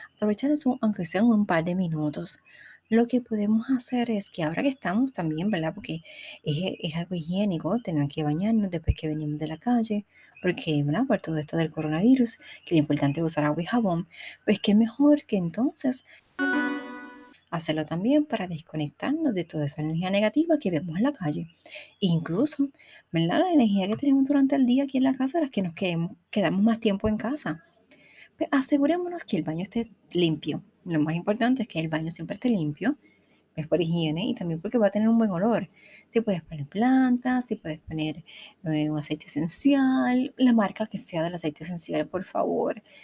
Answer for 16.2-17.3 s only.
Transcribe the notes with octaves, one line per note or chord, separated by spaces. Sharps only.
C#4 F#4
B3 D4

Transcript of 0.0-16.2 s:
aprovechar aunque sean un par de minutos. Lo que podemos hacer es que ahora que estamos también, ¿verdad? Porque es, es algo higiénico tener que bañarnos después que venimos de la calle, porque, ¿verdad? Por todo esto del coronavirus, que lo importante es usar agua y jabón, pues qué mejor que entonces